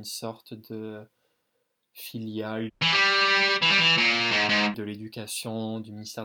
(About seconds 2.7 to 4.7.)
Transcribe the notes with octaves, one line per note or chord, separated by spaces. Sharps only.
E3
G3
E3
G3
E3
A#2
G#2
G#2